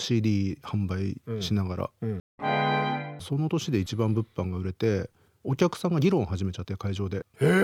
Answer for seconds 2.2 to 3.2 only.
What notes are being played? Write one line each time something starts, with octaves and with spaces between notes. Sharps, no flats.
D3 G#3 B3 F4 B4 G5